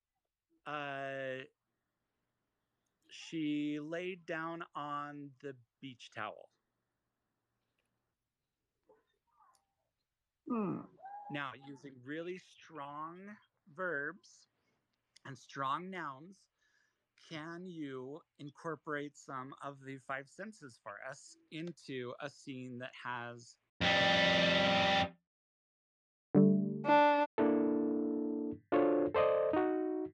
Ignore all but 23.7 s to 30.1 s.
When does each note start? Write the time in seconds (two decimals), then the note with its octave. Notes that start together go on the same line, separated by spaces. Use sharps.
23.81 F2 G3
26.35 D3 G3 A3
26.86 D4
27.38 A#3 D4 E4 A4
28.72 D4 F4 F#4 A4 C5 C#5
29.15 A4 C5 D5 D#5
29.53 D#4 F#4